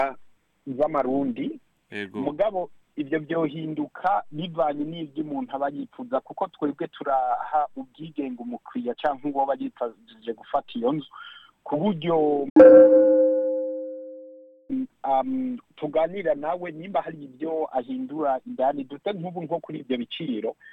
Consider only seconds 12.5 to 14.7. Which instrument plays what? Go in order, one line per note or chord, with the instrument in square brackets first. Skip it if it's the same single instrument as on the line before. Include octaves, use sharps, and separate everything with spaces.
[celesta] D#4 C5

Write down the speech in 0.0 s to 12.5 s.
Uh, z'amarundi. Mugabo ibyo byohinduka bivanye n'ibyo umuntu aba yifuza kuko twebwe turaha ubwigenge umukiriya cyangwa uwo aba yifashije gufata iyo nzu ku buryo